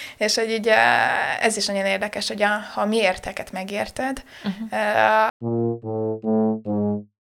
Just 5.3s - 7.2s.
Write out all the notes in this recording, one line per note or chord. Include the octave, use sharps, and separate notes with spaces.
A#2
A2
A2
G#2